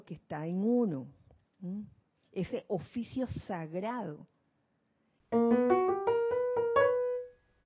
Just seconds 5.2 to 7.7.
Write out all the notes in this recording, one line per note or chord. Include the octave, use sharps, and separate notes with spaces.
A#3
B3
F#4
G4
A#4
B4
A#4
C#5
B4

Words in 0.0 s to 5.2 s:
que está en uno, ese oficio sagrado,